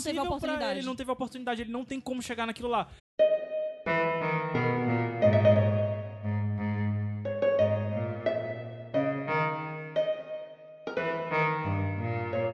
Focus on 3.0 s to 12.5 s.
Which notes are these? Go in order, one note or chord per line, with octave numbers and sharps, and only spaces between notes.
D#5
E3 B4
D#3
B2 A#4
A#2
G#2 D#5
E5
D#5
C#5
G#2
G#2
C#5
C#5
G#2 D#5
A#2
E5
C#3 D#5
D#3
D#5
A#4
E3 B4
D#3
G2
A#2
C#5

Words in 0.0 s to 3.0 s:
teve oportunidade. ele, não teve a oportunidade, ele não tem como chegar naquilo lá.